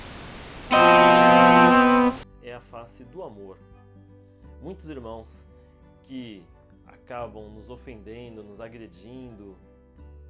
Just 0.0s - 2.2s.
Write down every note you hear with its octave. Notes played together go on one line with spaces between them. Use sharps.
F3 B3 C4 D#5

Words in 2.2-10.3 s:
é a face do amor. Muitos irmãos que acabam nos ofendendo, nos agredindo,